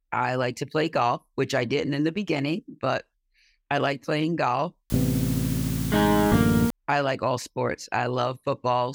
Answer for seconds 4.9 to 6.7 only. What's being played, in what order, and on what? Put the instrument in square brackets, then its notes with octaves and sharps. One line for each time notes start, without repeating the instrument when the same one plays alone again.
[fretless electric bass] A1 C3 B3
[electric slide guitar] G#3 D#4 G#4
[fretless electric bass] A1 F#2 D3 [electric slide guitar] A#3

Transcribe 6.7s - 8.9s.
I like all sports. I love football.